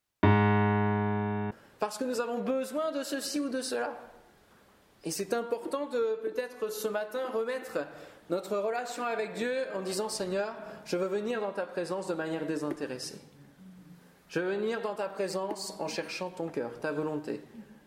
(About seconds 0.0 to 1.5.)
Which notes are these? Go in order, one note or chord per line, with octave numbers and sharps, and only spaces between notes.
G#2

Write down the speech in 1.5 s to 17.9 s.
parce que nous avons besoin de ceci ou de cela. Et c'est important de peut-être ce matin remettre notre relation avec Dieu en disant Seigneur, je veux venir dans ta présence de manière désintéressée. Je veux venir dans ta présence en cherchant ton cœur, ta volonté,